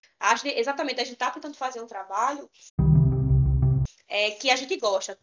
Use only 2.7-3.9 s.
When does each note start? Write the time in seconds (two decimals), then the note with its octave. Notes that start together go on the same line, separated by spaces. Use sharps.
2.79 C2 D#3 G3
2.95 C3
3.12 C3
3.29 C2
3.46 C2
3.62 C3